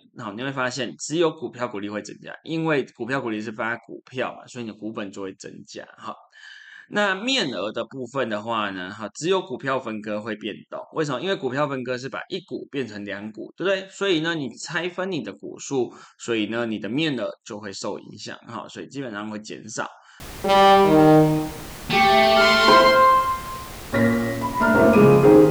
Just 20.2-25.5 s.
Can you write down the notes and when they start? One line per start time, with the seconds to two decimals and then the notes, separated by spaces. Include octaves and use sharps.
20.44 G3
20.84 D#3
21.90 A3 G4
22.37 C6 F6
22.68 C5
23.92 A#2 C#4 A#6 B6
24.41 B5
24.60 A3 D4 A#5 F6
24.74 F#2 A3 A#3 C4 C#4 E4
24.93 C#3 F3 G#3 D6 D#7
25.23 D#3 C4 D#4 G4 G#4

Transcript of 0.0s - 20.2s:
好，你会发现只有股票股利会增加，因为股票股利是发股票嘛，所以你的股本就会增加哈。那面额的部分的话呢，哈，只有股票分割会变动。为什么？因为股票分割是把一股变成两股，对不对？所以呢，你拆分你的股数，所以呢，你的面额就会受影响哈，所以基本上会减少。